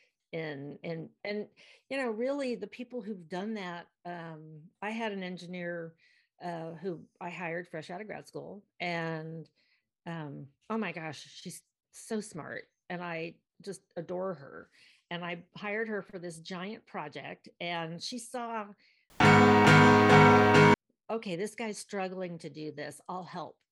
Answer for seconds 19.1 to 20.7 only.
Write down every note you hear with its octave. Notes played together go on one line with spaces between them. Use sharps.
G#2 D#3 G#3 B3
G#2 D#3 G#3 B3
G#2 D#3 G#3 B3
D#3 G#3 B3